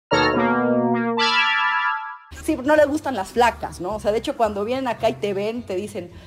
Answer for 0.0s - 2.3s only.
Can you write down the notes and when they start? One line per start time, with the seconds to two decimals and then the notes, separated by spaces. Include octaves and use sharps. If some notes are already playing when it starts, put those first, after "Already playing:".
0.11 D#2 B2 A4 C#5 A#5 F6
0.34 B2 A#3
0.93 A#3
1.17 A5 B5 D6 E6 F6 G#6